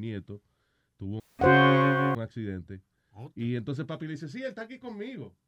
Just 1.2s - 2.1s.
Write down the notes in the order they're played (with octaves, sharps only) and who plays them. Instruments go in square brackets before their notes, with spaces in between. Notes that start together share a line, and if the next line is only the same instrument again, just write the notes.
[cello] C#3 [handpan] F#4 C5 F#5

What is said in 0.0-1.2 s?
nieto tuvo